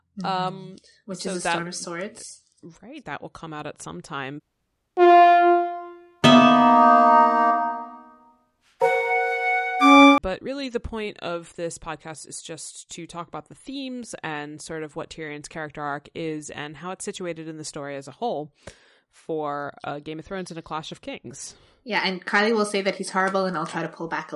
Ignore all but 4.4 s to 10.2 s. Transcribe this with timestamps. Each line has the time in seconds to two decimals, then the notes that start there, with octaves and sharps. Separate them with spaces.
4.98 F4
6.24 A#3 B3 D#4 E5
8.81 A#4 C5 F#5 A#5
9.81 C#4 D6